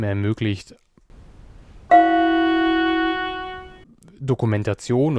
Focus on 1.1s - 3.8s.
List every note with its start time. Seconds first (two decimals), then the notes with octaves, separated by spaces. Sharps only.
1.91 E4 F#4 F5